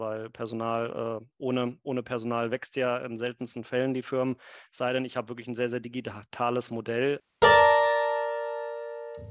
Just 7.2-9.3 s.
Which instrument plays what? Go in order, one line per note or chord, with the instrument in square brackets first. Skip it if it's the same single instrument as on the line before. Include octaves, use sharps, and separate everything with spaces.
[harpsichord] A#4 D5 A5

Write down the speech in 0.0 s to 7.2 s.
weil Personal, äh, ohne, ohne Personal wächst ja in seltensten Fällen die Firmen, sei denn, ich habe wirklich ein sehr, sehr digitales Modell,